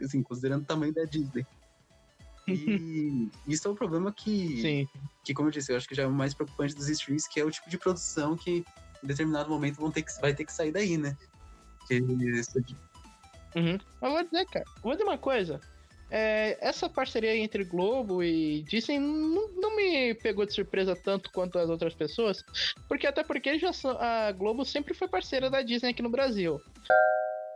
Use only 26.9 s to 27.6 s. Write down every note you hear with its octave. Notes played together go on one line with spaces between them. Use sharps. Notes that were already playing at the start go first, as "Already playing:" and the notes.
Already playing: C5 D#5 F#5 F6 G6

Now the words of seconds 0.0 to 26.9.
Assim, considerando o tamanho da Disney. E isso é um problema que, Sim. que, como eu disse, eu acho que já é o mais preocupante dos streams, que é o tipo de produção que em determinado momento vão ter que, vai ter que sair daí, né? Que isso de- Uhum. Mas vou dizer, cara, vou dizer uma coisa. É, essa parceria entre Globo e Disney não, não me pegou de surpresa tanto quanto as outras pessoas, porque até porque já a Globo sempre foi parceira da Disney aqui no Brasil.